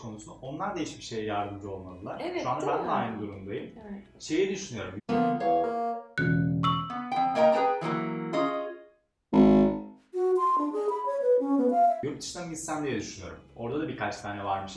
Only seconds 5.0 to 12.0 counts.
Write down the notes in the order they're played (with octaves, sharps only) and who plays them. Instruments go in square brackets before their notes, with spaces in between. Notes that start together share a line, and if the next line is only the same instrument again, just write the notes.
[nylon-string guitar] D3 F3 B3 [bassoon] A#3
[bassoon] E2 [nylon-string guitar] C#5 F5
[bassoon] A#3
[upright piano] E1 C#3 [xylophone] F#6
[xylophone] C#6 E6 F#7
[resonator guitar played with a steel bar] B3
F2 G5
A#3 A#4 D#5 G5 A#5
G#4 B4 G5 A5 A#5
E3 F#3 G#3 A#3
C#4 F4 G#4 D#5
[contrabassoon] G#1
[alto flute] F#4
C6
D4
G#4
B5
C#5
B4
C#4
B3
F5
E5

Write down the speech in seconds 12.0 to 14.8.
yurt dışına mı gitsem diye düşünüyorum. Orada da birkaç tane varmış